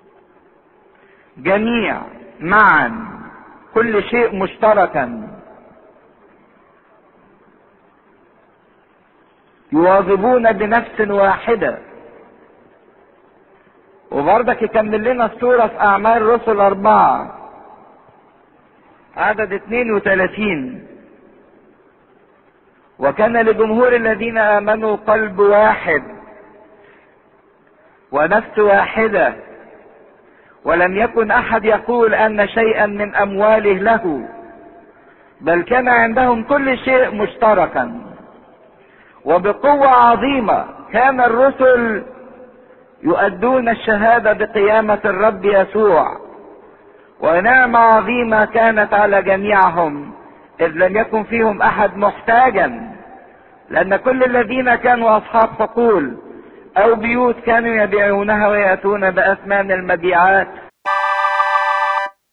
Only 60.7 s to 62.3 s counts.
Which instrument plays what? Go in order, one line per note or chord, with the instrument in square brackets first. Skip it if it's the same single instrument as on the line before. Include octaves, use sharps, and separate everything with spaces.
[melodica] D5 G5 B5 [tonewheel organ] A5 D6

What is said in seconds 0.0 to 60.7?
جميع معا كل شيء مشتركا. يواظبون بنفس واحدة. وبرضك يكمل لنا الصورة في أعمال رسل أربعة. عدد 32 وكان لجمهور الذين آمنوا قلب واحد ونفس واحدة. ولم يكن أحد يقول أن شيئا من أمواله له بل كان عندهم كل شيء مشتركا. وبقوة عظيمة كان الرسل يؤدون الشهادة بقيامة الرب يسوع. ونعمة عظيمة كانت على جميعهم إذ لم يكن فيهم أحد محتاجا لأن كل الذين كانوا أصحاب حقول أو بيوت كانوا يبيعونها ويأتون بأثمان المبيعات